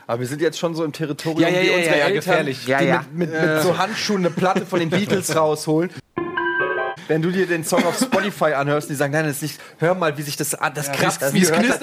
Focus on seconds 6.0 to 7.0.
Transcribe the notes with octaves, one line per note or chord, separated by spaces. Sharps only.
F4
B5 G6
F#4 G#4 A4 C5 C#5
E5 G5 B5 C6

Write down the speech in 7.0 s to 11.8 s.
Wenn du dir den Song auf Spotify anhörst und die sagen, nein, das ist nicht, hör mal, wie sich das an, das kratzt, wie es knistert.